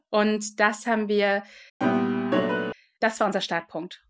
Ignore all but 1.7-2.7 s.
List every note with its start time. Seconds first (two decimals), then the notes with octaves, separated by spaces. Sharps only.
1.81 A#2 G3 B3 E4 G5
2.32 A#2 F#3 A3 D4 C#5
2.49 B4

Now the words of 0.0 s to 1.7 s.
Und das haben wir,